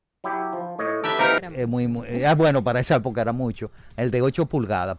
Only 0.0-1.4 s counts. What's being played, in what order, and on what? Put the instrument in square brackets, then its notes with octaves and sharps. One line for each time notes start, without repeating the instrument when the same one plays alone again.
[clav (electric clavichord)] F#3 E4 G4
F3
A2 C#5 D#5
[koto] G4 B4 E5 [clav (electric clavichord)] A4 A#5
[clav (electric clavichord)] E3 A#3 [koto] C4 D#4 A#4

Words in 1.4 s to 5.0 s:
era eh, mucho. muy, muy- eh, ah, bueno, para esa época era mucho, el de 8 pulgadas,